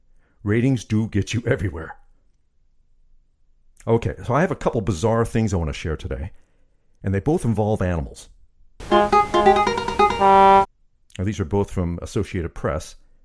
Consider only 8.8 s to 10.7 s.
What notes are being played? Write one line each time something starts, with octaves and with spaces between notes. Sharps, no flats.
G#3 F4
G#4
G#3 F4
G4
G#4
A#4
A#4
A#4
G#4
A#4
G3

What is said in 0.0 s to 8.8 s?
Ratings do get you everywhere. Okay, so I have a couple bizarre things I want to share today, and they both involve animals.